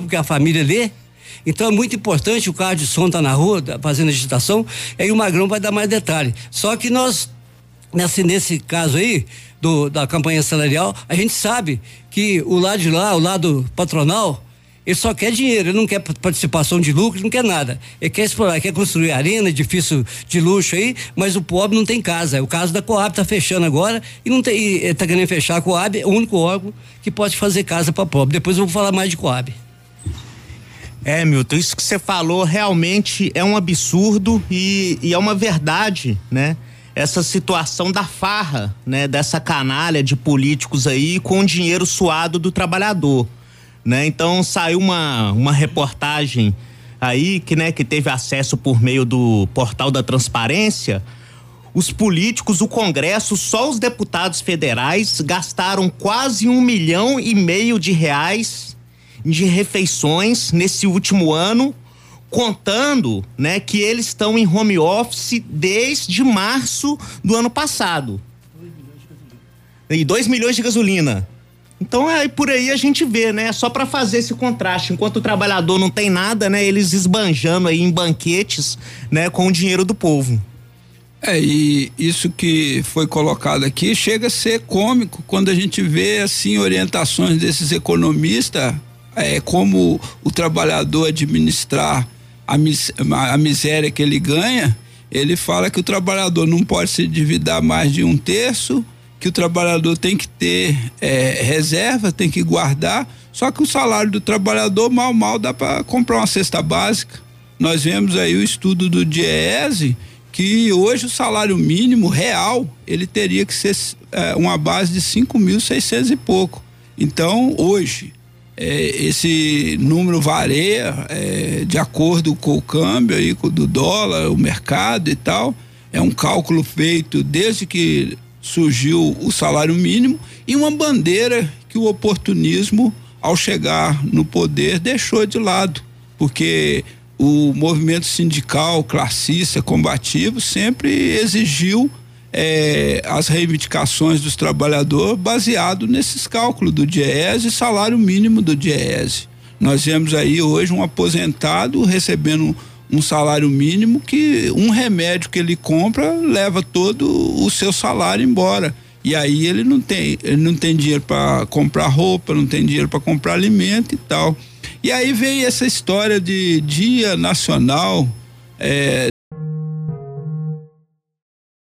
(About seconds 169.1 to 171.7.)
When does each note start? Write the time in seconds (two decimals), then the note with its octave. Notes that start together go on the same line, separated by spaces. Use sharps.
169.32 D#3
169.88 C#3
170.17 D#3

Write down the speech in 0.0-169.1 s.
porque a família lê. Então é muito importante, o carro de som tá na rua, tá fazendo agitação, aí o Magrão vai dar mais detalhe. Só que nós, nesse, nesse caso aí, do, da campanha salarial, a gente sabe que o lado de lá, o lado patronal, ele só quer dinheiro, ele não quer participação de lucro, não quer nada. Ele quer explorar, quer construir arena, edifício de luxo aí, mas o pobre não tem casa. O caso da Coab está fechando agora e não tem, está querendo fechar a Coab, é o único órgão que pode fazer casa para pobre. Depois eu vou falar mais de Coab. É, Milton, isso que você falou realmente é um absurdo e, e é uma verdade, né? essa situação da farra, né, dessa canalha de políticos aí com o dinheiro suado do trabalhador né? Então saiu uma, uma reportagem aí que, né, que teve acesso por meio do portal da transparência. Os políticos, o Congresso, só os deputados federais gastaram quase um milhão e meio de reais de refeições nesse último ano, contando, né, que eles estão em home office desde março do ano passado. E 2 milhões de gasolina. Então é por aí a gente vê, né? Só para fazer esse contraste, enquanto o trabalhador não tem nada, né? Eles esbanjando aí em banquetes, né, com o dinheiro do povo. É, e isso que foi colocado aqui chega a ser cômico quando a gente vê assim orientações desses economistas, é, como o trabalhador administrar a, mis a miséria que ele ganha, ele fala que o trabalhador não pode se endividar mais de um terço, que o trabalhador tem que ter é, reserva, tem que guardar, só que o salário do trabalhador mal mal dá para comprar uma cesta básica. Nós vemos aí o estudo do DIEESE, que hoje o salário mínimo real ele teria que ser é, uma base de cinco mil seiscentos e pouco. Então hoje é, esse número varia é, de acordo com o câmbio aí do dólar, o mercado e tal. É um cálculo feito desde que surgiu o salário mínimo e uma bandeira que o oportunismo ao chegar no poder deixou de lado, porque o movimento sindical, classista, combativo, sempre exigiu é, as reivindicações dos trabalhadores baseado nesses cálculos do DIES e salário mínimo do DIES. Nós vemos aí hoje um aposentado recebendo um salário mínimo que um remédio que ele compra leva todo o seu salário embora. E aí ele não tem, ele não tem dinheiro para comprar roupa, não tem dinheiro para comprar alimento e tal. E aí vem essa história de Dia Nacional é,